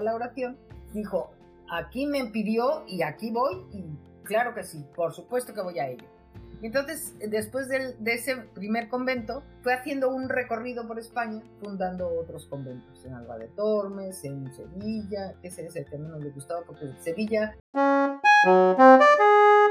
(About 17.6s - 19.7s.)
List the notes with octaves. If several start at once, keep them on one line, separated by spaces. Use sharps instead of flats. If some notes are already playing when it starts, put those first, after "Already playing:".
C#4
G#5
F#3
C4
D5
G#4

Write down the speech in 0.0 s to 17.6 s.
la oración dijo aquí me pidió y aquí voy y Claro que sí, por supuesto que voy a ello. Entonces, después de, ese primer convento, fue haciendo un recorrido por España, fundando otros conventos, en Alba de Tormes, en Sevilla, ese es el que menos le gustaba, porque Sevilla